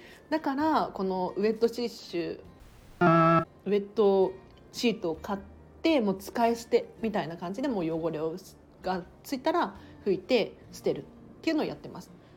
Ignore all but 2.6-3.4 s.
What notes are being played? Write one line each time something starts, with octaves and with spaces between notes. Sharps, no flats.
F3
E3